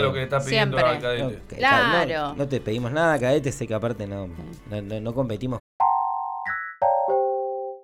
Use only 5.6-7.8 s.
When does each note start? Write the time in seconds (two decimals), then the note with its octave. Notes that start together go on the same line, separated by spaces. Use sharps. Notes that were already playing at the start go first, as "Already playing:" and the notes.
5.80 F#5 G5 A5 A#5 C6
6.46 E6 F#6 G#6 A#6 B6
6.82 C#5 D5 F5 G5 A5 A#5
7.08 G4 C5 G5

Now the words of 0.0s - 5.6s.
lo que está pidiendo Siempre. al cadete. No, que- Claro. No, no te pedimos nada, cadete, sé que aparte no, no, no- no competimos